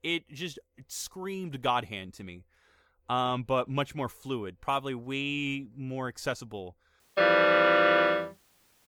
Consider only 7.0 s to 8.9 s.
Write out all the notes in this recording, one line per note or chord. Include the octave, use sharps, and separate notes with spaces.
F2 E3 F3 G3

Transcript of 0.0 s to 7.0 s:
It just it screamed God Hand to me. Um but much more fluid, probably way more accessible.